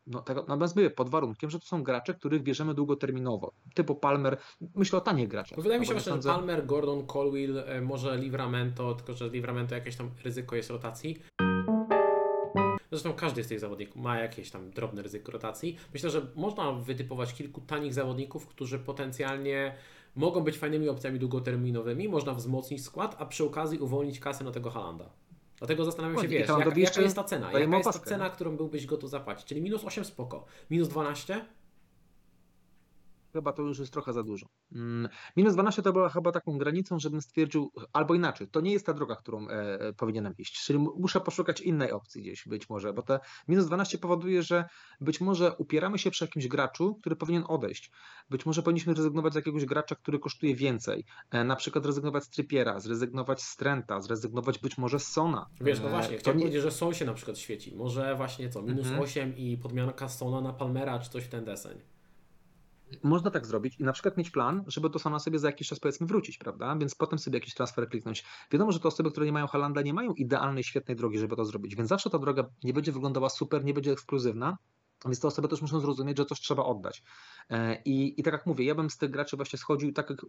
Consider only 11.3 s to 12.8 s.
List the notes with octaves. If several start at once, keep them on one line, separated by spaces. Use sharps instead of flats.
F#2 A#4 D#6 G6
A3
G4 G#4 D5 D#5 A5
G#2 G3 B5 D#6